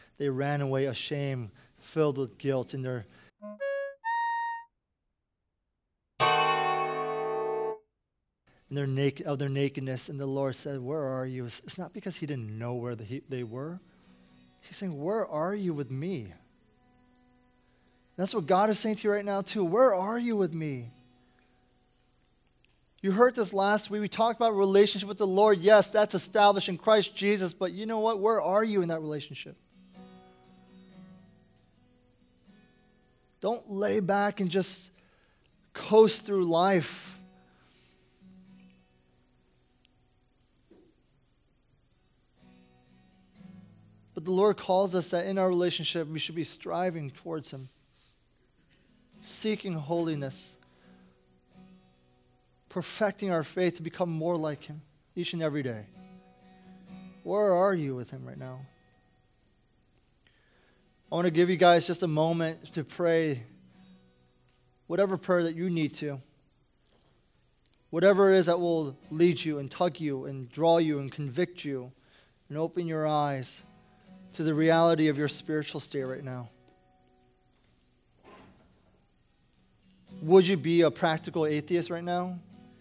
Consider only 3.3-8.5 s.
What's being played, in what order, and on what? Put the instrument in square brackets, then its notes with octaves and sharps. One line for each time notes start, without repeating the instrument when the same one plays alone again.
[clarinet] G#3
C#5
A#5
[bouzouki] D#3 A3 C4 F#4